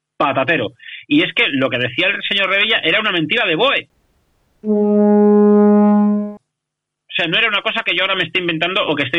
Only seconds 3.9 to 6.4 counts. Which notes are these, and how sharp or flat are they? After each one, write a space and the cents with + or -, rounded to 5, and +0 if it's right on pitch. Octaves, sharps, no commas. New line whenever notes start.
G#3 +0